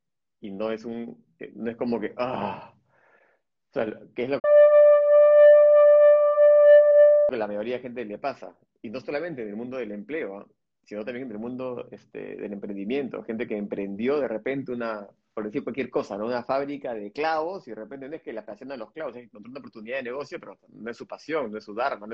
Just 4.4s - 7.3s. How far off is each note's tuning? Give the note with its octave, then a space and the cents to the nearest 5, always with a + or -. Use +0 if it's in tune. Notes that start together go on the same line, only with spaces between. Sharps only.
D5 +10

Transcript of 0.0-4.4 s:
y no es un, eh, no es como que, ah, o sea, que es lo